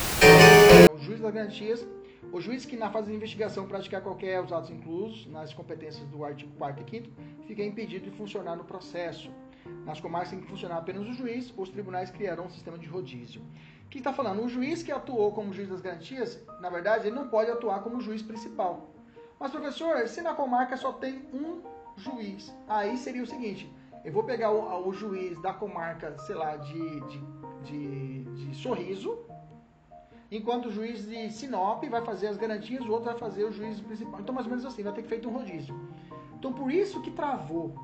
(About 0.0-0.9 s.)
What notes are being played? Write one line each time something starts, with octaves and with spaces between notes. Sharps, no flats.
A1 D3 F#3 D#4 D#5 G5
G#3 D5 F#5 D#6
F2 G#2 F3 E4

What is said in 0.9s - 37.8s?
O juiz das garantias, o juiz que na fase de investigação praticar qualquer dos atos inclusos nas competências do artigo 4 e 5 fica impedido de funcionar no processo. Nas comarcas tem que funcionar apenas o juiz, os tribunais criarão um sistema de rodízio. O que está falando? O juiz que atuou como juiz das garantias, na verdade, ele não pode atuar como juiz principal. Mas, professor, se na comarca só tem um juiz, aí seria o seguinte: eu vou pegar o, o juiz da comarca, sei lá, de, de, de, de Sorriso, enquanto o juiz de Sinop vai fazer as garantias, o outro vai fazer o juiz principal. Então, mais ou menos assim, vai ter que feito um rodízio. Então, por isso que travou.